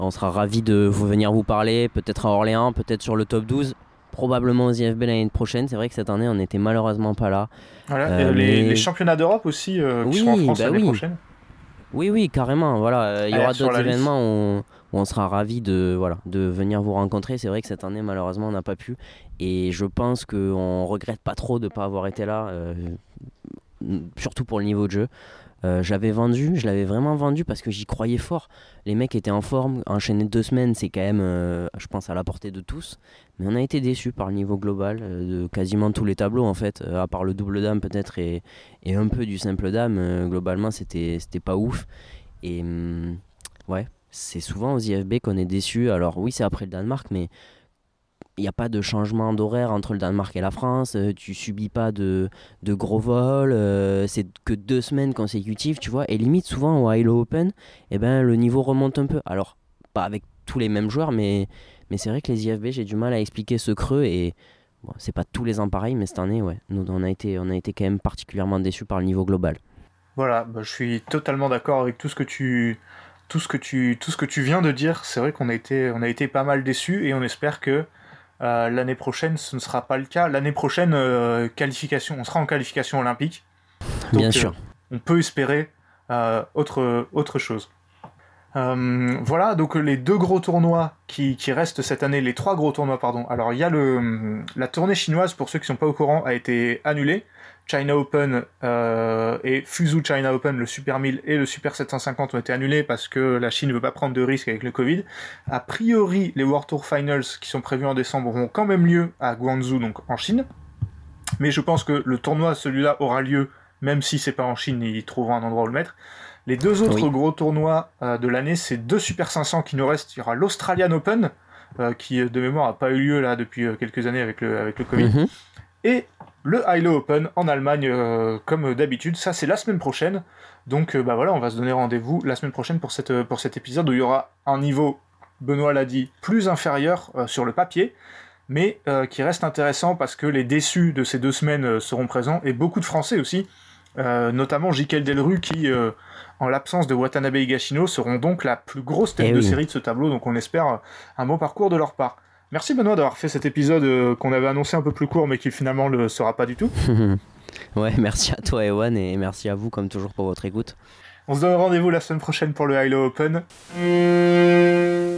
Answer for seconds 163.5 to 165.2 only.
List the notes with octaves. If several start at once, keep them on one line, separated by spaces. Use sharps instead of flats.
F3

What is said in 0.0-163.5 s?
On sera ravis de vous venir vous parler, peut-être à Orléans, peut-être sur le top 12, probablement aux IFB l'année prochaine. C'est vrai que cette année, on n'était malheureusement pas là. Voilà. Euh, les, mais- les championnats d'Europe aussi euh, qui Oui, seront en France bah l'année oui. prochaine. Oui, oui, carrément. Voilà, Euh, il y aura d'autres événements où, où on sera ravis de, voilà, de venir vous rencontrer. C'est vrai que cette année, malheureusement, on n'a pas pu. Et je pense qu'on regrette pas trop de ne pas avoir été là, euh, surtout pour le niveau de jeu. Euh, J'avais vendu, je l'avais vraiment vendu parce que j'y croyais fort. Les mecs étaient en forme, enchaîner deux semaines, c'est quand même, euh, je pense, à la portée de tous. Mais on a été déçus par le niveau global euh, de quasiment tous les tableaux en fait, à part le double dame peut-être et, et un peu du simple dame. globalement, c'était c'était pas ouf. Et hum, ouais, c'est souvent aux IFB qu'on est déçu. Alors oui, c'est après le Danemark, mais il n'y a pas de changement d'horaire entre le Danemark et la France. euh, tu subis pas de, de gros vols. euh, c'est que deux semaines consécutives, tu vois. Et limite, souvent au Hilo Open, eh ben, le niveau remonte un peu. Alors, pas avec tous les mêmes joueurs, mais, mais c'est vrai que les IFB, j'ai du mal à expliquer ce creux. Et bon, c'est pas tous les ans pareil, mais cette année, ouais, on a été, on a été quand même particulièrement déçus par le niveau global. Voilà, bah, je suis totalement d'accord avec tout ce que tu tout ce que tu tout ce que tu viens de dire. C'est vrai qu'on a été on a été pas mal déçus et on espère que euh, l'année prochaine ce ne sera pas le cas. L'année prochaine euh, qualification, on sera en qualification olympique. Donc, Bien euh, sûr. on peut espérer euh, autre autre chose. Euh, voilà, donc les deux gros tournois qui, qui restent cette année, les trois gros tournois, pardon. Alors il y a le la tournée chinoise pour ceux qui sont pas au courant a été annulée. China Open euh, et Fuzhou China Open, le Super 1000 et le Super 750 ont été annulés parce que la Chine ne veut pas prendre de risques avec le Covid. A priori, les World Tour Finals qui sont prévus en décembre auront quand même lieu à Guangzhou, donc en Chine. Mais je pense que le tournoi, celui-là, aura lieu, même si c'est pas en Chine, ils trouveront un endroit où le mettre. Les deux autres Oui. gros tournois euh, de l'année, c'est deux Super 500 qui nous restent. Il y aura l'Australian Open, euh, qui de mémoire a pas eu lieu là depuis euh, quelques années avec le, avec le Covid. Mhm. Et le Hilo Open en Allemagne, euh, comme d'habitude. Ça, c'est la semaine prochaine. Donc, euh, bah voilà, on va se donner rendez-vous la semaine prochaine pour, cette, pour cet épisode où il y aura un niveau, Benoît l'a dit, plus inférieur euh, sur le papier, mais qui reste intéressant parce que les déçus de ces deux semaines seront présents et beaucoup de Français aussi. Notamment Jikel Delru qui, en l'absence de Watanabe Higashino, seront donc la plus grosse tête Eh de oui. série de ce tableau, donc on espère euh, un bon parcours de leur part. Merci Benoît d'avoir fait cet épisode euh, qu'on avait annoncé un peu plus court mais qui finalement ne le sera pas du tout. ouais, merci à toi, Ewan, et merci à vous, comme toujours, pour votre écoute. On se donne rendez-vous la semaine prochaine pour le Hilo Open.